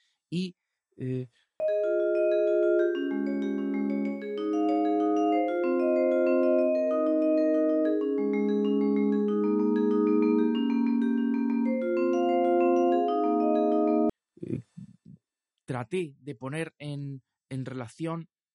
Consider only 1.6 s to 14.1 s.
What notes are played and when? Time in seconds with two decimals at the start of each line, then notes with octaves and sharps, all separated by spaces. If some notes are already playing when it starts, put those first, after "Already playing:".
Already playing: D#5
1.68 G#4
1.84 F4
2.00 F4
2.15 D#5
2.32 G#4
2.47 F4
2.63 F4
2.79 G4
2.95 C#4
3.11 G#3
3.26 C#5
3.42 G4
3.58 C#4
3.74 G#3
3.90 C#5
4.05 C#5
4.22 G#4
4.38 D#4
4.53 F5
4.69 C#5
4.85 G#4
5.00 D#4
5.17 F5
5.32 C5
5.48 F4
5.64 C4
5.80 D#5
5.96 C5
6.11 F4
6.27 C4
6.43 D#5
6.59 D#5
6.75 A#4
6.91 D#4
7.07 D#4
7.22 D#5
7.37 A#4
7.54 D#4
7.69 D#4
7.85 G#4
8.01 C#4
8.18 G#3
8.33 G#3
8.48 G#4
8.65 C#4
8.81 G#3
8.96 G#3
9.12 G#4
9.28 D#4
9.44 A#3
9.60 A#3
9.76 G#4
9.91 D#4
10.07 A#3
10.22 A#3
10.39 G4
10.55 C#4
10.70 A#3
10.87 A#3
11.02 G4
11.17 C#4
11.34 A#3
11.50 A#3
11.66 C5
11.82 F4
11.97 C4
12.13 F5
12.29 C5
12.44 F4
12.60 C4
12.76 F5
12.92 G#4
13.08 D#4
13.24 A#3
13.40 D#5
13.55 G#4
13.72 D#4
13.88 A#3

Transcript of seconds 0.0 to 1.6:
Y eh,